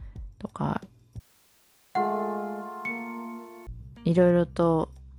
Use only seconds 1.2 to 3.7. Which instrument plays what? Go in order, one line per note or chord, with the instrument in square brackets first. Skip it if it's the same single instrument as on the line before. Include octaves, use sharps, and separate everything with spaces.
[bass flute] G#3 [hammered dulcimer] A3 F4 [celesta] F#5
[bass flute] A#3 [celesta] C#7